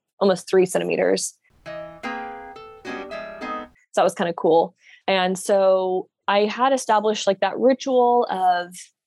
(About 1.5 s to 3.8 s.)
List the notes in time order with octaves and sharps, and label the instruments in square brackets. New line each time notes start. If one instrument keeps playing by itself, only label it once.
[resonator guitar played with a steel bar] E3 D#5
A#3 C4 G#4 B4 G5 A#5
A4
G3 G#3 B3 C#4 D4 F#4
F3 G3 G#3 E5
G#3 B3 C4 D#4 A4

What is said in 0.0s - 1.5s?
almost 3 centimeters.